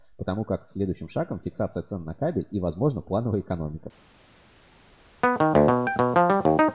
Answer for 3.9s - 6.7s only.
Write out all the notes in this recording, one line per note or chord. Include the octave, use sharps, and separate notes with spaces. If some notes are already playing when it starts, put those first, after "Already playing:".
B3
D#3
D2
B2
G5
B2
F3
G3
D#2
D#4